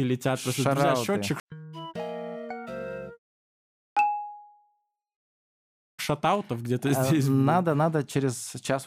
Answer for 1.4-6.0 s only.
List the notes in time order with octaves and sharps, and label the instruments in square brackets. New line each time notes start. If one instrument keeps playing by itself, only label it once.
[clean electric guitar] D#3
[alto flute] E4 [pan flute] B5
[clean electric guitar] F3 G#5 [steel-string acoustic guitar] A#3 [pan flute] D#5 [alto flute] E5
[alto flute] A#4 [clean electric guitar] F#5
[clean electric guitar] C#2 F#3 E5 [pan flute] C5
[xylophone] G#5 E7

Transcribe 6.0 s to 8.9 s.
шатаутов где-то А, здесь. Надо, надо через час